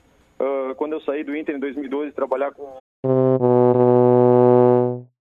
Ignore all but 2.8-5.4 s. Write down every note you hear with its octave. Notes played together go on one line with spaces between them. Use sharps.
C3
B2
B2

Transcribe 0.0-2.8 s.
uh, quando eu saí do Inter em 2012, trabalhar com